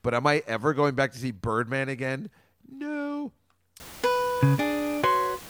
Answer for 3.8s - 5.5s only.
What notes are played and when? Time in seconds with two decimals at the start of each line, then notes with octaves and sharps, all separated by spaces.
4.04 B4
4.43 C#3
4.59 D4 G#4
5.04 F#4 B4 C#5 C6